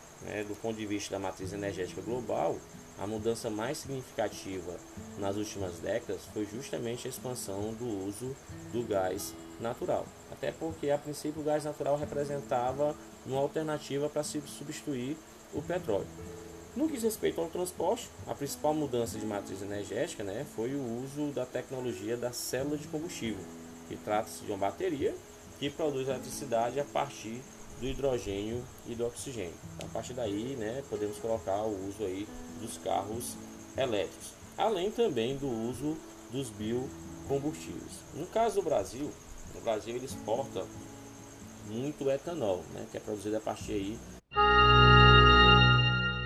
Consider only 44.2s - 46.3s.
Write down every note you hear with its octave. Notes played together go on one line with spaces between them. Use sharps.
B1 G#4 F6 A#6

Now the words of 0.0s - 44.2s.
Né? Do ponto de vista da matriz energética global, a mudança mais significativa nas últimas décadas foi justamente a expansão do uso do gás natural. Até porque, a princípio, o gás natural representava uma alternativa para substituir o petróleo. No que diz respeito ao transporte, a principal mudança de matriz energética né, foi o uso da tecnologia da célula de combustível, que trata-se de uma bateria que produz eletricidade a partir do hidrogênio e do oxigênio. A partir daí, né, podemos colocar o uso aí dos carros elétricos, além também do uso dos biocombustíveis. No caso do Brasil, o Brasil ele exporta muito etanol, né, que é produzido a partir aí